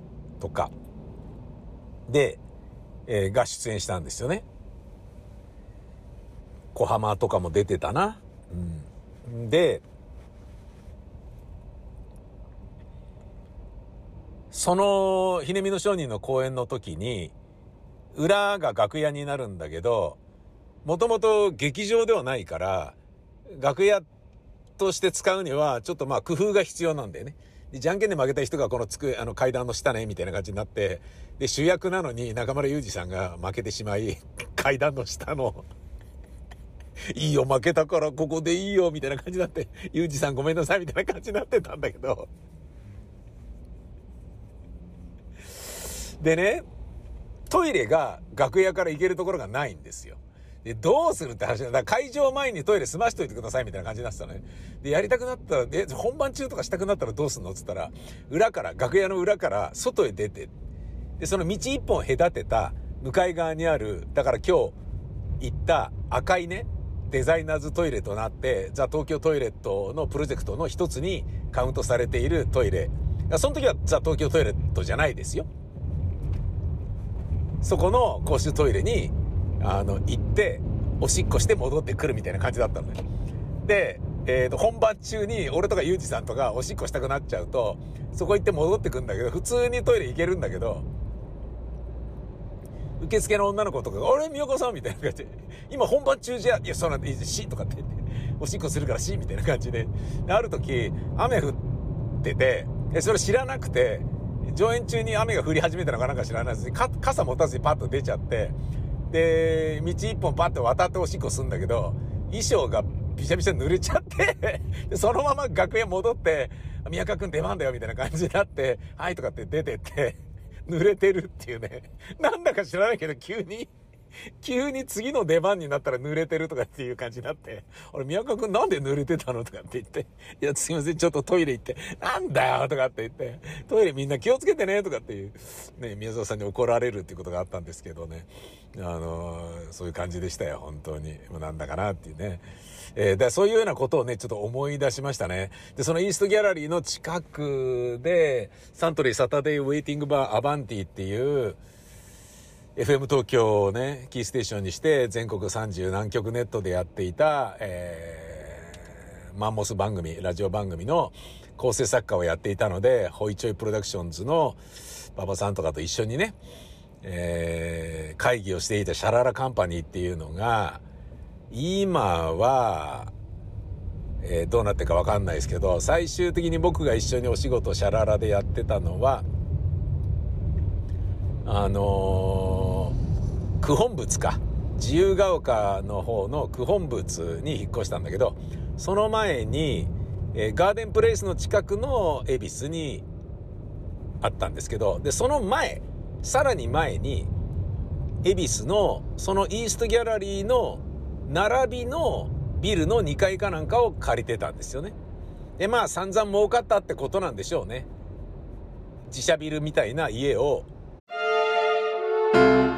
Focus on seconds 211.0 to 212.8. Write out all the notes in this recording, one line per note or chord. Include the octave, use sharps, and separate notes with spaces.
A4 D#5 F5
F#4 A4
C2 F4